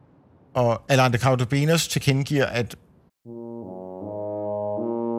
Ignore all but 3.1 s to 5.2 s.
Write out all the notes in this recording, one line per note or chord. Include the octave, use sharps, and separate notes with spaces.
A#2
F#2
G#2
A#2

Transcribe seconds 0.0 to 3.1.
Og Alejandro Caudebenas tilkendegiver, at